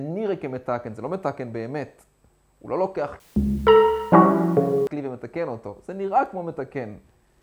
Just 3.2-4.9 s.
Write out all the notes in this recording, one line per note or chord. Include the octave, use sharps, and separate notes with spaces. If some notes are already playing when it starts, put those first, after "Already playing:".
C#2
A4 A#5
F3 G3 C#4 E4 F#4
C#3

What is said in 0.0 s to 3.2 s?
נראה כמתקן, זה לא מתקן באמת. הוא לא לוקח